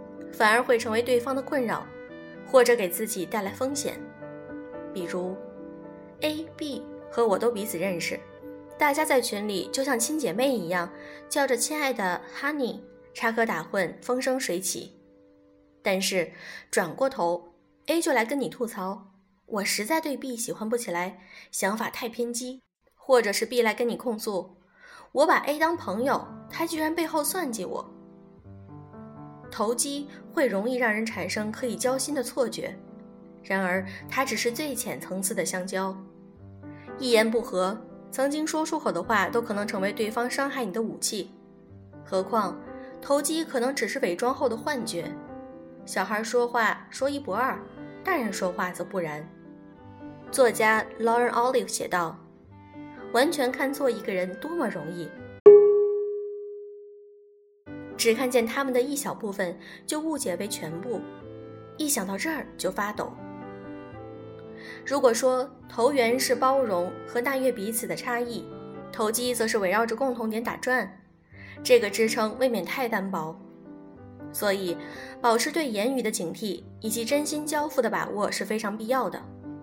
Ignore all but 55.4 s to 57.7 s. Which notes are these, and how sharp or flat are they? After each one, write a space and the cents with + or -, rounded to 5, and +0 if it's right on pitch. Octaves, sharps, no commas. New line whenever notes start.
G#4 -15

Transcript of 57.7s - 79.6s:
只看见他们的一小部分就误解为全部。”一想到这儿就发抖。如果说投缘是包容和大悦彼此的差异，投机则是围绕着共同点打转，这个支撑未免太单薄。所以，保持对言语的警惕以及真心交付的把握是非常必要的。